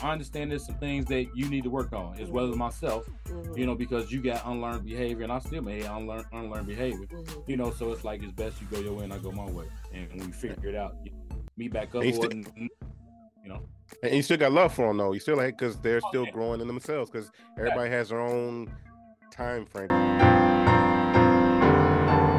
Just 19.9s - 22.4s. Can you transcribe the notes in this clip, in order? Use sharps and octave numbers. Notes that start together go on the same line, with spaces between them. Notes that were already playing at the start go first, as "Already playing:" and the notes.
Already playing: G2 F3 C4 A#5
G2 F3 C4 G5
G2 F3 C4 A#5
G2 F3 C4 A#5
F1 D#2 D3 G3
F1 D#2 D3 G3 A5